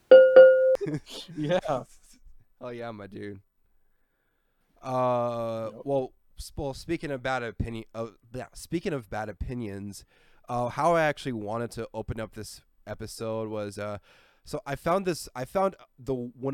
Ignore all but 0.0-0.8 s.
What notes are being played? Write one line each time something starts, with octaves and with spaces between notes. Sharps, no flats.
C5
C5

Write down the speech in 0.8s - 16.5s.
Yeah. oh yeah, my dude. Uh, well, well, speaking of bad opinion, uh, yeah, speaking of bad opinions, uh, how I actually wanted to open up this episode was uh, so I found this, I found the one